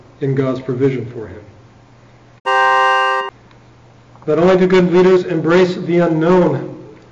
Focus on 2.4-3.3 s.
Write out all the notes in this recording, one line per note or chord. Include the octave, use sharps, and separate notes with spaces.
G4 C5 A#5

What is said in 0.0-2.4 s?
in God's provision for him.